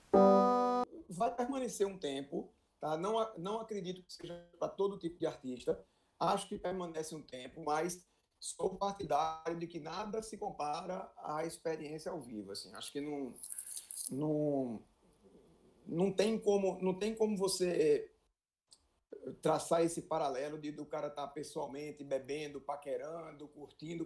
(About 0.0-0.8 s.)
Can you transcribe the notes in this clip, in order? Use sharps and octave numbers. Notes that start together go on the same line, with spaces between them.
G3 B3